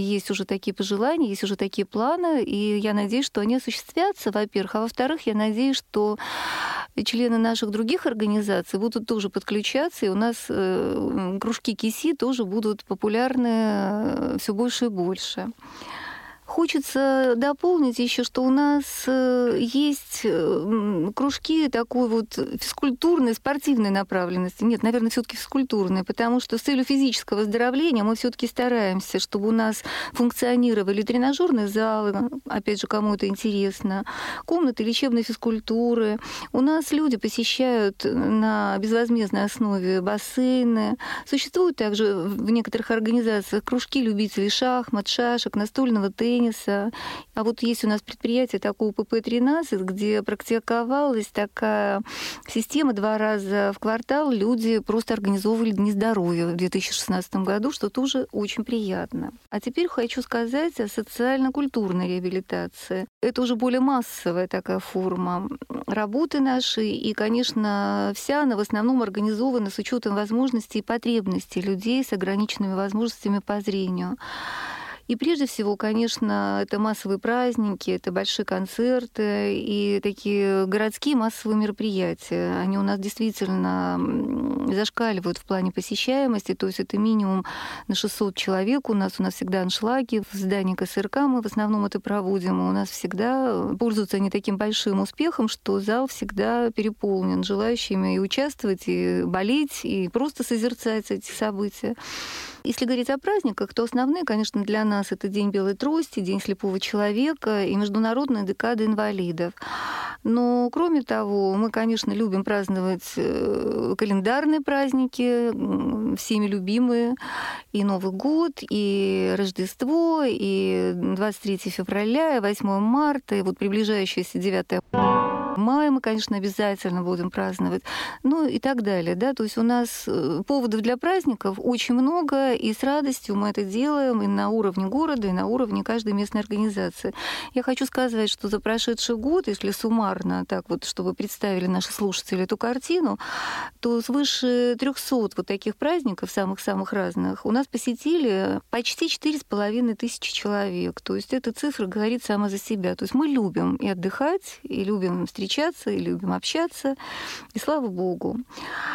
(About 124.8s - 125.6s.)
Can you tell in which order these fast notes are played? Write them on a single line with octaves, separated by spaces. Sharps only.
B3 D4 C#4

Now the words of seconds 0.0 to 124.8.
И есть уже такие пожелания, есть уже такие планы, и я надеюсь, что они осуществятся, во-первых. А во-вторых, я надеюсь, что члены наших других организаций будут тоже подключаться, и у нас э, кружки КИСИ тоже будут популярны э, все больше и больше. Хочется дополнить еще, что у нас э, есть э, кружки такой вот физкультурной, спортивной направленности. Нет, наверное, все-таки физкультурной, потому что с целью физического оздоровления мы все-таки стараемся, чтобы у нас функционировали тренажерные залы, опять же, кому это интересно, комнаты лечебной физкультуры. У нас люди посещают на безвозмездной основе бассейны. Существуют также в некоторых организациях кружки любителей шахмат, шашек, настольного тенниса, тенниса. А вот есть у нас предприятие такое ПП-13, где практиковалась такая система два раза в квартал. Люди просто организовывали Дни здоровья в 2016 году, что тоже очень приятно. А теперь хочу сказать о социально-культурной реабилитации. Это уже более массовая такая форма работы нашей, и, конечно, вся она в основном организована с учетом возможностей и потребностей людей с ограниченными возможностями по зрению. И прежде всего, конечно, это массовые праздники, это большие концерты и такие городские массовые мероприятия. Они у нас действительно зашкаливают в плане посещаемости, то есть это минимум на 600 человек. У нас у нас всегда аншлаги в здании КСРК, мы в основном это проводим. У нас всегда пользуются они таким большим успехом, что зал всегда переполнен желающими и участвовать, и болеть, и просто созерцать эти события. Если говорить о праздниках, то основные, конечно, для нас это День белой трости, День слепого человека и Международная декада инвалидов. Но, кроме того, мы, конечно, любим праздновать э, календарные праздники, всеми любимые, и Новый год, и Рождество, и 23 февраля, и 8 марта, и вот приближающееся 9